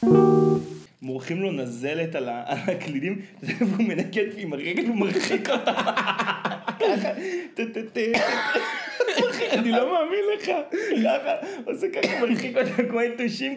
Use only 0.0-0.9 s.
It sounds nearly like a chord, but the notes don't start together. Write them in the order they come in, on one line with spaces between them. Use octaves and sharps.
A#3 F#4 D#3 G4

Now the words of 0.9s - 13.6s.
מורחים לו נזלת על ה- על הקלידים, והוא מנגן ועם הרגל הוא מרחיק אותה. ככה, טה טה טה. אני לא מאמין לך. ככה, עושה ככה, מרחיק אותם כמו יתושים,